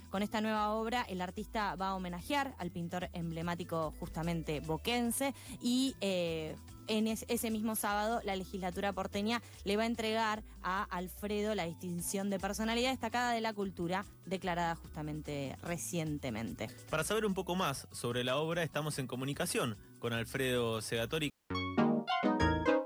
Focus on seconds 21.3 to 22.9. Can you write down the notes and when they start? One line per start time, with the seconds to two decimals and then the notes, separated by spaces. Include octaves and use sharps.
21.50 F#2 C#6
21.77 D#3 G3 G#3 A#3 F#4
22.07 F5 F#5 C6
22.23 F#3 G#3 B3 D#4
22.40 A1 E2 A2 D#4 A#4 G#6
22.65 C#4 D#4 B4 C5